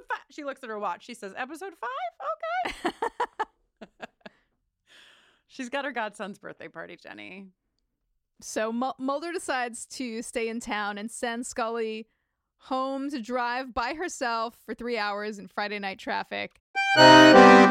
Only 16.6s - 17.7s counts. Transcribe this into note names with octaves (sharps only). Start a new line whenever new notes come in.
G5
C3 D#4 F#6
G3 B3 C4 G4